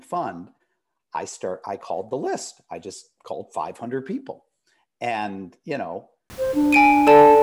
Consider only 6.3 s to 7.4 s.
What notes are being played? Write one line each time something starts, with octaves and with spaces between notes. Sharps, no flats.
C5
D4
G#5 D7 D#7
A4 D5 A5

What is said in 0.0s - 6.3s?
fund. I start i called the list. I just called 500 people. And you know